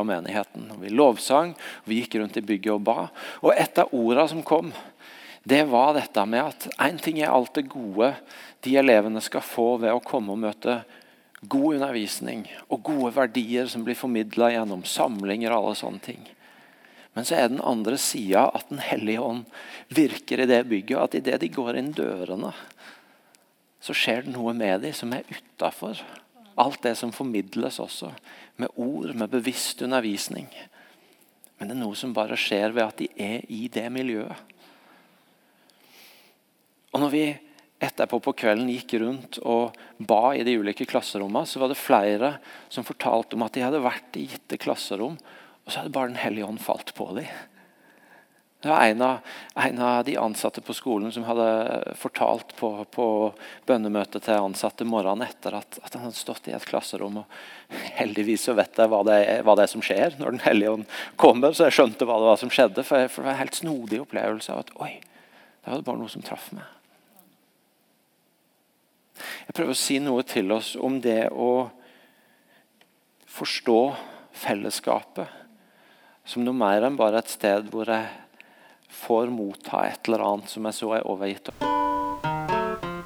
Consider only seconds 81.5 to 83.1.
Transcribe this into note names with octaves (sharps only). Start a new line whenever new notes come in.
D4 B4
D#3
F#3 A3
F3